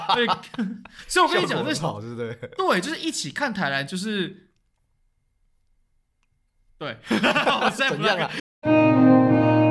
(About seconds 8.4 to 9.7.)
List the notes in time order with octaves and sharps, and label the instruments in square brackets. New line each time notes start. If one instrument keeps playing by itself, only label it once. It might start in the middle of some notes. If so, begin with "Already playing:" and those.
[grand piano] A#2 [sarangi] D#4
[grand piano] C3
[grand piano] D#3 [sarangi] C4
[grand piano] C3
[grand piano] A#2 [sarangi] D#4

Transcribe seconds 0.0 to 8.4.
所以，所以我跟你讲，这好对不对？对，就是一起看台篮，就是。对， 我现在不怎样啊？